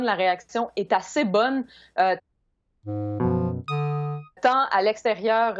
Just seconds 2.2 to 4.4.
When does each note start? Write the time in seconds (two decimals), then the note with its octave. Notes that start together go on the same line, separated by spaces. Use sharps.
2.86 G#2
3.20 F#2 B2 F3
3.68 D3 D#6